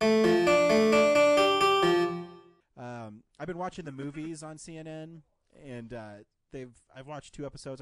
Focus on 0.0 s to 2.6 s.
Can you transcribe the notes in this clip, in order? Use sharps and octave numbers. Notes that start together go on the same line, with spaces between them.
A3
F3
D4
A3
D4
D4
G4
G4
F3